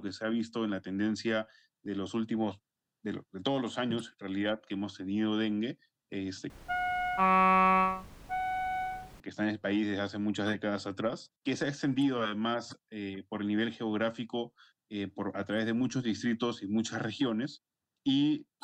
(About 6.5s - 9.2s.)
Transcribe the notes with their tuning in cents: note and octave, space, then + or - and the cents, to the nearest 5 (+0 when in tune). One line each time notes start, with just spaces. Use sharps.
F#5 -35
F#3 +25
F#5 +15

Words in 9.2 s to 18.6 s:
que está en el país desde hace muchas décadas atrás, que se ha extendido además eh, por el nivel geográfico eh, por, a través de muchos distritos y muchas regiones, y